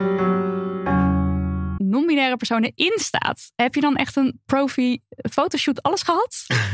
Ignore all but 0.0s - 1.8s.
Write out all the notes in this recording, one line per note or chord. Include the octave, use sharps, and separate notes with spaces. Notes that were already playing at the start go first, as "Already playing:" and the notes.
Already playing: F#3 G3
F#3
E2 C#3 F#3 C#4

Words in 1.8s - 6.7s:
non-binaire personen in staat. Heb je dan echt een profi fotoshoot alles gehad?